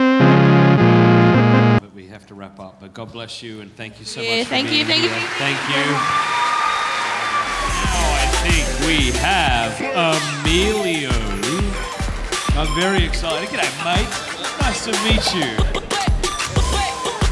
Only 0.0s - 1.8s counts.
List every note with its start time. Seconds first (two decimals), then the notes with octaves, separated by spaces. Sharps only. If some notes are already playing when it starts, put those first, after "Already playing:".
Already playing: C4
0.20 C#3 F3 G#3
0.77 A#2 F3 G#3
1.34 A#2 C4
1.38 G#3
1.53 C4